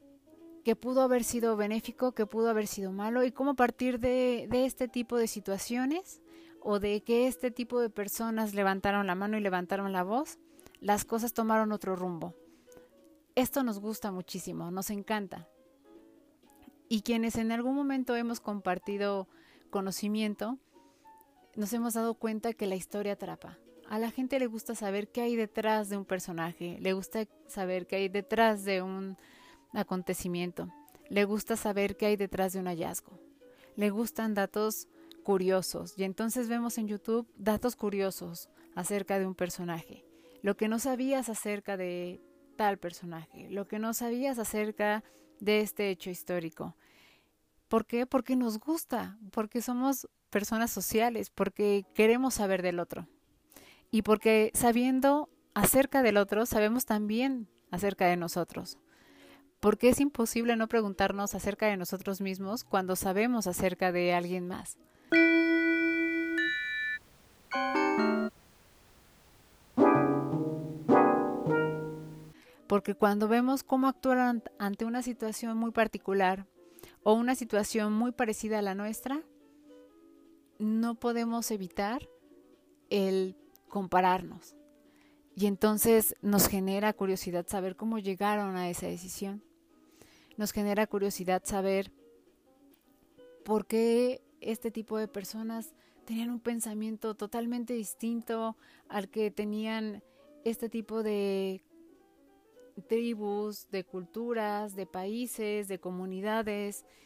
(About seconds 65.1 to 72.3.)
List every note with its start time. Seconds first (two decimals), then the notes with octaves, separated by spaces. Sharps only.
65.12 E4 F#6 B6 D7
66.38 A6
67.51 C4 C#5 G5 C6 F#6 C#7
67.75 D#4 G4 A5 G6 C#7
67.98 A3 F#4 D#5 F6
69.77 B3 C#4 D4 E4 G4 G#4
69.95 C#3
70.32 D#3
70.89 A#3 C4 D4 F#4 G#4 B4
71.46 D#3 A#4